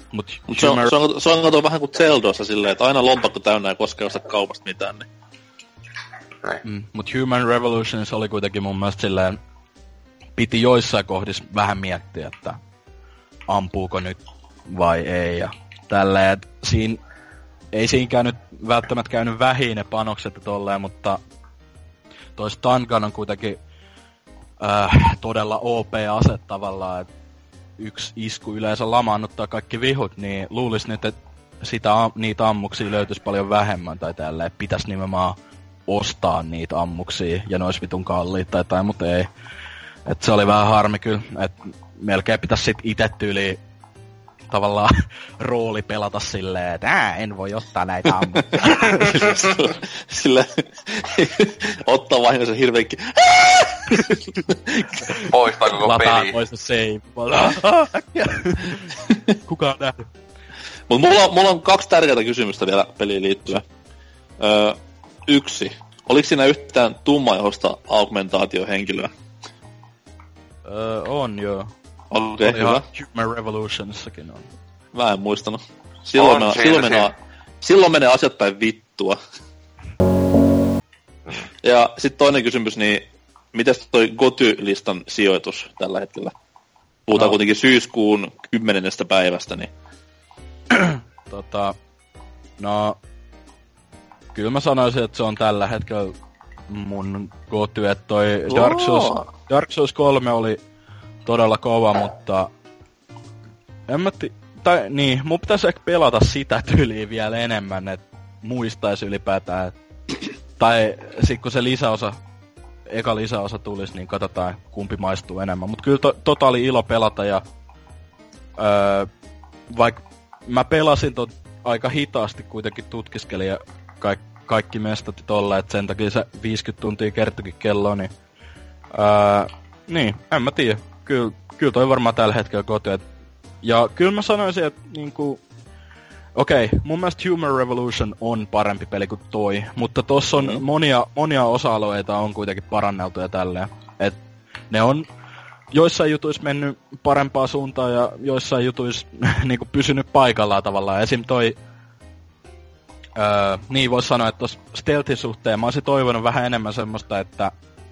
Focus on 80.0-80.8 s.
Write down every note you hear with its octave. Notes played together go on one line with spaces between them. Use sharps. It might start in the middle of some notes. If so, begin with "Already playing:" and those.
Already playing: F#1 F#2 C#3 C#4
F#1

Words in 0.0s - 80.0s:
Mut, Mut se on, se on, se on kato vähän kuin Zeldossa silleen, että aina lompakko täynnä ja koskee ostaa kaupasta mitään, niin Näin. Mm, mut Human Revolutions oli kuitenkin mun mielestä silleen, piti joissain kohdissa vähän miettiä, että ampuuko nyt vai ei ja tälleen, et siinä ei siinäkään nyt välttämättä käynyt vähin ne panokset ja tolleen, mutta toi stun gun on kuitenkin äh, todella OP-ase tavallaan, että yksi isku yleensä lamaannuttaa kaikki vihut, niin luulis nyt, että sitä, niitä ammuksia löytyisi paljon vähemmän tai tälleen, pitäisi nimenomaan ostaa niitä ammuksia ja ne olisi vitun kalliit tai jotain, mutta ei. Et se oli vähän harmi kyllä, että melkein pitäisi sit itse tyyliin tavallaan rooli pelata silleen, että ää, en voi ottaa näitä ammuksia. sillä ottaa vahingossa hirveäkin. Poistaa koko Lataa peli. pois se. Kuka on nähnyt? Mut mulla, on- mulla on kaksi tärkeää kysymystä vielä peliin liittyen. Öö, yksi. Oliko siinä yhtään tummaihosta augmentaatiohenkilöä? Öö, on joo. Okei, okay, hyvä. Human Revolutionissakin on. Mä en muistanut. Silloin, On silloin, menee, silloin menee asiat päin vittua.